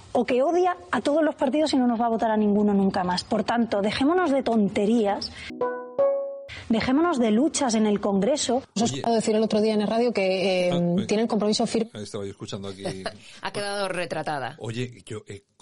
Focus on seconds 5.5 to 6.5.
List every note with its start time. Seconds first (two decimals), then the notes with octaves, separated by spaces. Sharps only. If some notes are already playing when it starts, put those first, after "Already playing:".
Already playing: B3 D#4 F#4
5.61 B4
5.99 C#5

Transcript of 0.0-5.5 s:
o que odia a todos los partidos y no nos va a votar a ninguno nunca más. Por tanto, dejémonos de tonterías,